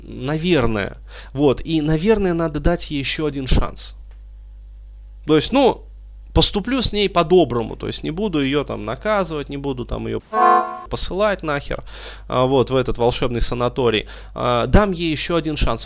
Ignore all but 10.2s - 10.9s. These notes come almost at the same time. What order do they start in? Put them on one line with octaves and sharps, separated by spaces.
A3 B3 F4